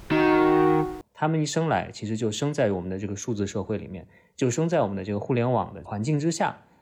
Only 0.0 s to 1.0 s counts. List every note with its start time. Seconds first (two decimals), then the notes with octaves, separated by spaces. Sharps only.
0.11 D#3 F#4